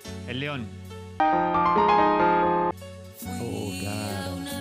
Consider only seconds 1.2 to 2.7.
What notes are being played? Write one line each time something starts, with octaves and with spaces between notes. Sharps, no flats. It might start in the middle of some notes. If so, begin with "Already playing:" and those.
Already playing: D#4 G5 A#5
F3
F3 D6
C6
G#3 A#5
G#5 C6
D#4
F3
F3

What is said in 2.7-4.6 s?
Oh, claro.